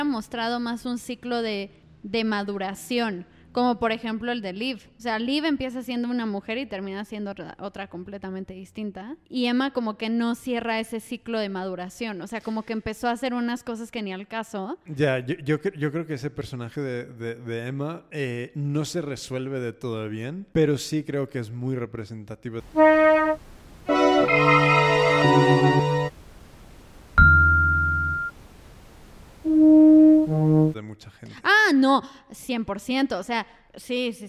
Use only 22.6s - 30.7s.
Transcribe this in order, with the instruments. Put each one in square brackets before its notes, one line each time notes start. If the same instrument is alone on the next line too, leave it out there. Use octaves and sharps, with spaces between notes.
[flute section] D#4
[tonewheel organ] D4 E5 [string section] F#4 B4 F#5
[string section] D3 B4 A#5 [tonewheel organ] E5 C6 D#6
[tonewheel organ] C#3 F#4
[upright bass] E2 D3 [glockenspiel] F6
[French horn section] D#4
D#3